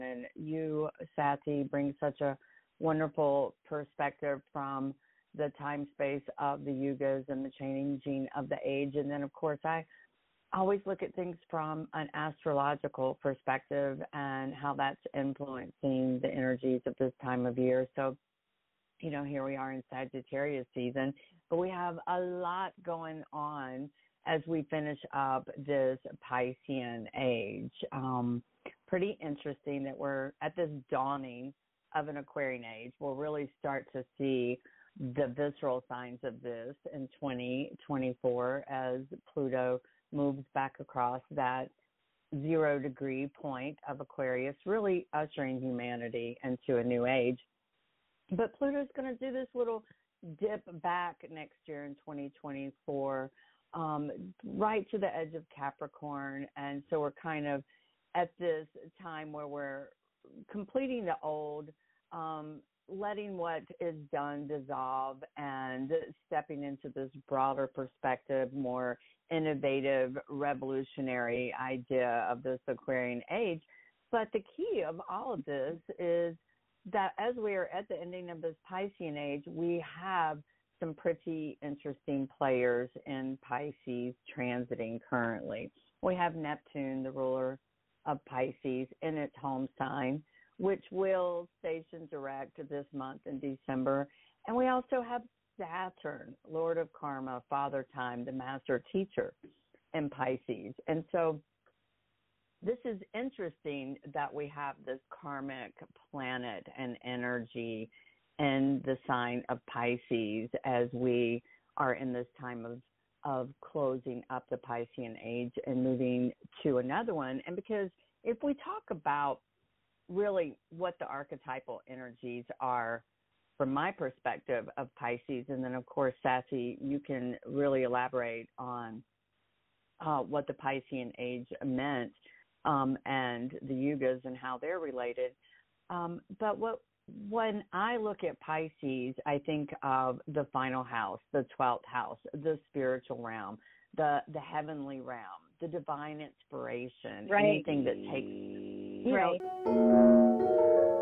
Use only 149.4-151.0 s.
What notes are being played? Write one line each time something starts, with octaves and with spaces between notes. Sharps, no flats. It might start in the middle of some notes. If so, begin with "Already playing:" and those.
Already playing: F#4
A#3 F4 A4 C5 D#5
F#4
F4 F#4 A#4 D#5
A4
C#5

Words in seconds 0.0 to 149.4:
And you, Sati, bring such a wonderful perspective from the time space of the yugas and the changing of the age. And then, of course, I always look at things from an astrological perspective and how that's influencing the energies of this time of year. So you know, here we are in Sagittarius season, but we have a lot going on as we finish up this Piscean age. Um, pretty interesting that we're at this dawning of an Aquarian age. We'll really start to see the visceral signs of this in 2024 as Pluto moves back across that zero degree point of Aquarius, really ushering humanity into a new age. But Pluto's going to do this little dip back next year in 2024, um, right to the edge of Capricorn. And so we're kind of at this time where we're completing the old, um, letting what is done dissolve and stepping into this broader perspective, more innovative, revolutionary idea of this Aquarian age. But the key of all of this is that as we are at the ending of this Piscean age, we have some pretty interesting players in Pisces transiting currently. We have Neptune, the ruler of Pisces, in its home sign, which will station direct this month in December. And we also have Saturn, Lord of Karma, Father Time, the master teacher in Pisces. And so this is interesting that we have this karmic planet and energy in the sign of Pisces as we are in this time of of closing up the Piscean age and moving to another one. And because if we talk about really what the archetypal energies are from my perspective of Pisces. And then, of course, Sati, you can really elaborate on uh, what the Piscean age meant um, and the yugas and how they're related. Um, but what when I look at Pisces, I think of the final house, the 12th house, the spiritual realm, the the heavenly realm, the divine inspiration, right. anything that takes you right.